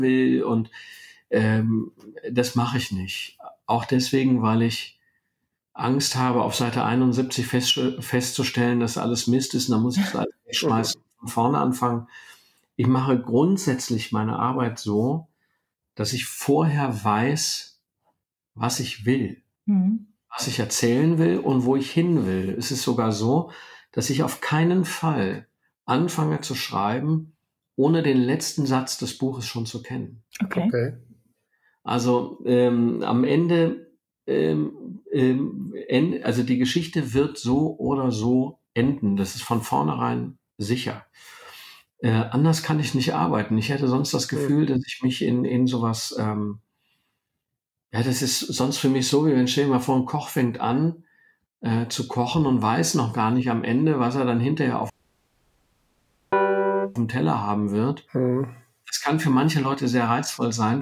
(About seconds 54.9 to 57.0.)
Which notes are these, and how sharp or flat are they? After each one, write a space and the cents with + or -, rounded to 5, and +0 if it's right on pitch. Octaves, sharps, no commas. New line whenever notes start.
G3 +0 F#4 +45 B4 -10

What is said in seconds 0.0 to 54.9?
will. Und ähm, das mache ich nicht. Auch deswegen, weil ich Angst habe, auf Seite 71 fest, festzustellen, dass alles Mist ist und dann muss ich es alles wegschmeißen, von vorne anfangen. Ich mache grundsätzlich meine Arbeit so, dass ich vorher weiß, was ich will, mhm. was ich erzählen will und wo ich hin will. Es ist sogar so, dass ich auf keinen Fall anfange zu schreiben, ohne den letzten Satz des Buches schon zu kennen. Okay. okay. Also ähm, am Ende, ähm, ähm, end, also die Geschichte wird so oder so enden. Das ist von vornherein sicher. Äh, anders kann ich nicht arbeiten. Ich hätte sonst das Gefühl, dass ich mich in, in sowas, ähm, ja, das ist sonst für mich so, wie wenn stell dir mal vor, ein Koch fängt an äh, zu kochen und weiß noch gar nicht am Ende, was er dann hinterher auf